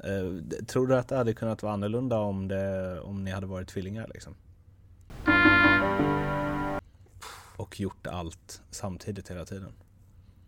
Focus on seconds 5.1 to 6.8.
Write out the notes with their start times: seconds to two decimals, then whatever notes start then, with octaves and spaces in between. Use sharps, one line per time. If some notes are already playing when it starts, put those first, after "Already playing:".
5.27 G2 F4
5.45 G2
5.64 G2
5.81 G3
5.99 D3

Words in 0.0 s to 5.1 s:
Eh, tror du att det hade kunnat vara annorlunda om, det, om ni hade varit tvillingar liksom?